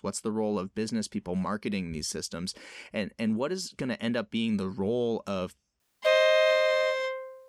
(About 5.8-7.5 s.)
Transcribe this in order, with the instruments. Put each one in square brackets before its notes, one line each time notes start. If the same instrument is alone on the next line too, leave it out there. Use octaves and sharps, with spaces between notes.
[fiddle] C5 [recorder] D#5